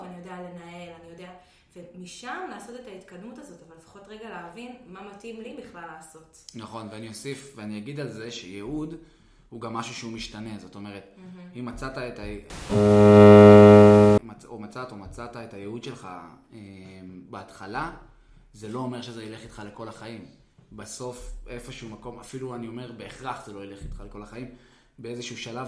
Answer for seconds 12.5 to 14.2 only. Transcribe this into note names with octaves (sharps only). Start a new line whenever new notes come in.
G#2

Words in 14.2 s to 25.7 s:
או מצאת או מצאת את הייעוד שלך אה, בהתחלה, זה לא אומר שזה ילך איתך לכל החיים. בסוף, איפשהו מקום, אפילו אני אומר, בהכרח זה לא ילך איתך לכל החיים, באיזשהו שלב